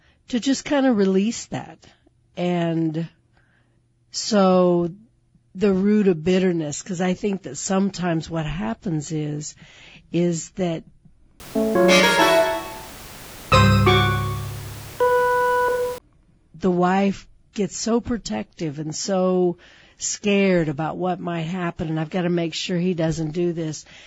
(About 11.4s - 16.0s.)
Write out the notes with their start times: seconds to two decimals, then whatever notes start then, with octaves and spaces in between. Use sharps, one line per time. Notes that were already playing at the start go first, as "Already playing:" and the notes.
11.55 A3 C#4
11.75 F#3 F4 C#5
11.88 G#3 C#4 D4
12.03 A#4 G#6
12.19 E4 F#4 A5
13.52 C#2 G#2 G3 C5 D#6 E6
13.86 F#4 C#6 D6
15.00 B4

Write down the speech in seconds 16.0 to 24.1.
the wife gets so protective and so scared about what might happen and I've got to make sure he doesn't do this